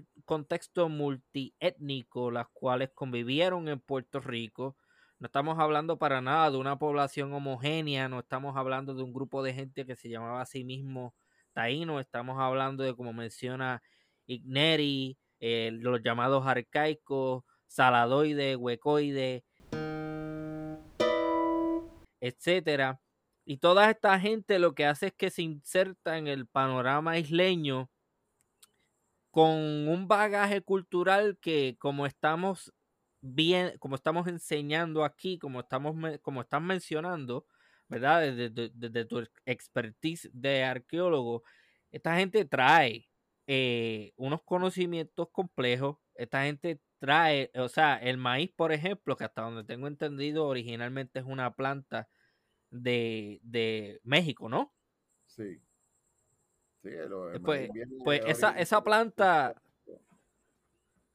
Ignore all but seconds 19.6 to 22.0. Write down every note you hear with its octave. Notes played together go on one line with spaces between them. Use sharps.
D#3
E4 B4 D5 D#5